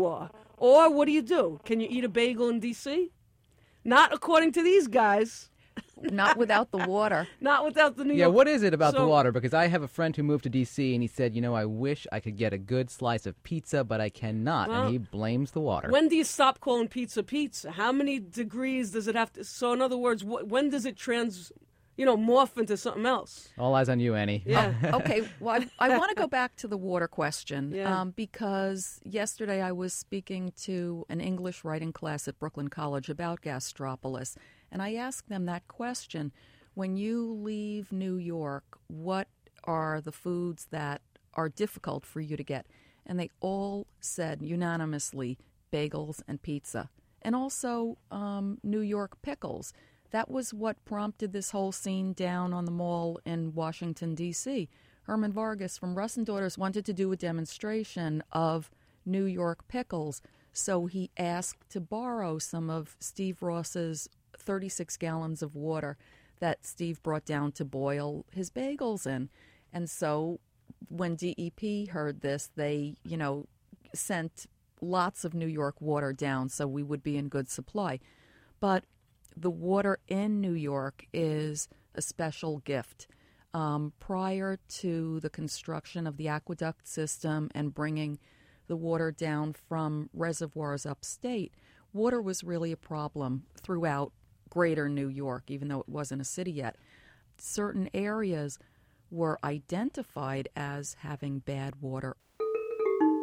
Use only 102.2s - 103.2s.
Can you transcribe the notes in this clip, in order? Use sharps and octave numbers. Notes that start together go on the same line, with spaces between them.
A4
A#4
A#4
A4
G4
D#4